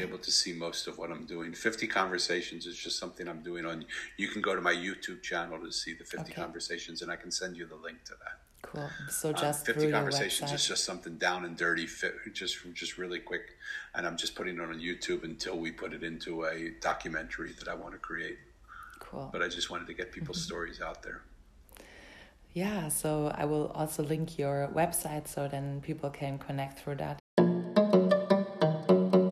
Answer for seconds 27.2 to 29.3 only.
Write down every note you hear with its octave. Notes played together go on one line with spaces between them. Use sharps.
A#1
G#3
F#2
D5
G3
D#3
F#2
F#2